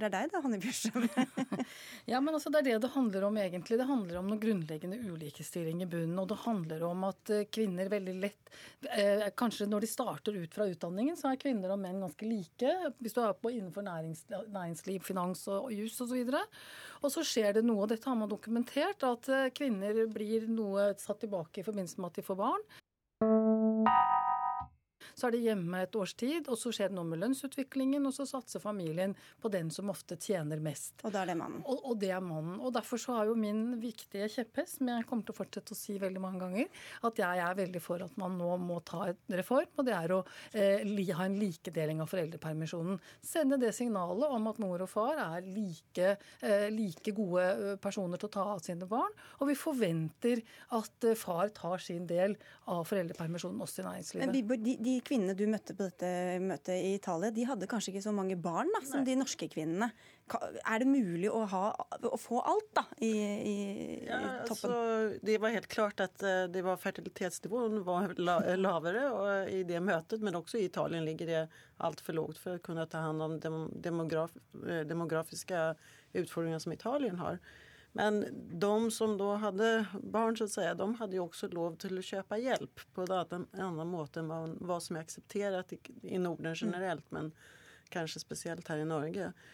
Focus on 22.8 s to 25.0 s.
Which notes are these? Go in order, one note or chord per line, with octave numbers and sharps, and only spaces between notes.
A3
F#5 G5 A#5 B5 D#6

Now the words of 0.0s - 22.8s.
Det er deg da, Hanne Bjørstrøm? ja, men altså det er det det handler om egentlig. Det handler om noe grunnleggende ulikestilling i bunnen. Og det handler om at eh, kvinner veldig lett eh, Kanskje når de starter ut fra utdanningen, så er kvinner og menn ganske like. Hvis du er på innenfor nærings, næringsliv, finans og, og juss osv. Og, så og så skjer det noe, og dette har man dokumentert, at eh, kvinner blir noe satt tilbake i forbindelse med at de får barn.